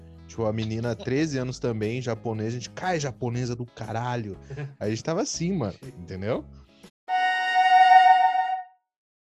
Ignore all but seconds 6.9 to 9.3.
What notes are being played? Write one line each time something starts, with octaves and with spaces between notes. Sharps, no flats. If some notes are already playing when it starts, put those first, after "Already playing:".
F#5 A#5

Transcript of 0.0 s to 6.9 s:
Tipo, a menina, 13 anos também, japonesa, a gente cai japonesa do caralho. Aí a gente tava assim, mano, entendeu?